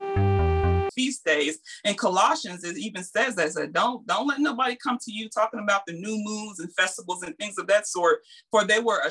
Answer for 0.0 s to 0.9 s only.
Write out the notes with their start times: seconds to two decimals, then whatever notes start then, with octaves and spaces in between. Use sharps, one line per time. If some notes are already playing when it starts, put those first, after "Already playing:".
Already playing: G4
0.16 G2
0.39 E2
0.63 F2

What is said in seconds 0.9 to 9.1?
feast days. And Colossians it even says that, said, don't, don't let nobody come to you talking about the new moons and festivals and things of that sort, for they were a